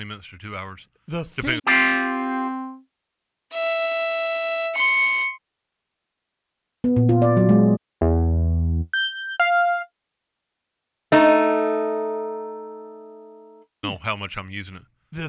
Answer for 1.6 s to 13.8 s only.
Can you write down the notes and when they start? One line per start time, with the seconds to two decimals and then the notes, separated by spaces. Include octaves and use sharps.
1.67 C4 F4 G4
3.54 E5
4.76 C6 C#7
6.84 B3
6.96 A#2
7.09 F4
7.22 D5
7.37 F#3
7.49 G#3
8.01 E2
8.93 G6
9.40 F5
11.12 A3 D#4